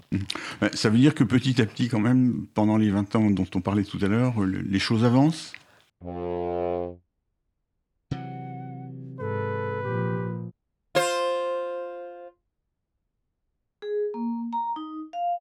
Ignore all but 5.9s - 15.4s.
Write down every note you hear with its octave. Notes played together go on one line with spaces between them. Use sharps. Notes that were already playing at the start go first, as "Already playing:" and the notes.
F2
C3 E3 F#3 F#5
G#2 A4 B4
A#2 F3 G4
F4 C5
G#4
A#3
A#5
D#4
F5